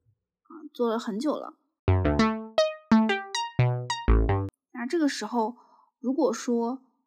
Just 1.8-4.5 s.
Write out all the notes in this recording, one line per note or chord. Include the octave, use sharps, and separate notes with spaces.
F#2
D2
A3
D#5
A3
G4
A#5
B2
A#5
A1
G2